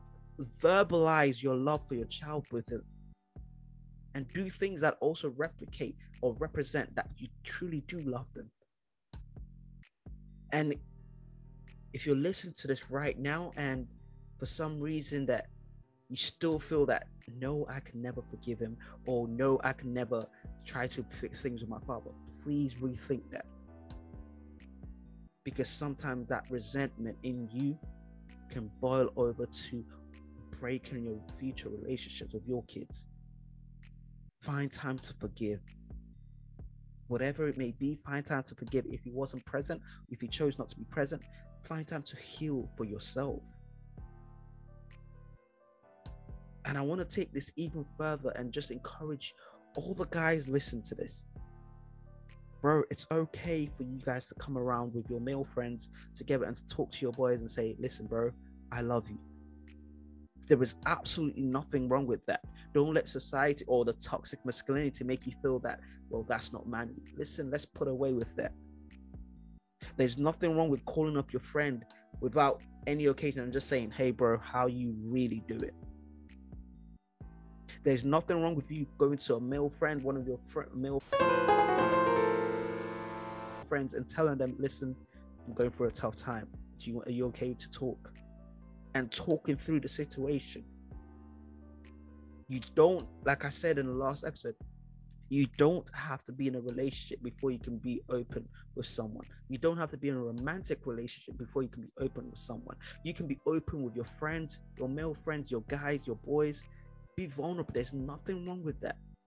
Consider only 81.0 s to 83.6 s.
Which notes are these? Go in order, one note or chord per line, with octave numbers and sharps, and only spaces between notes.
C#5
A2 F3 C5
B4
G#4
G#4
F#4
A2 F3 C5
C5
A#4
A4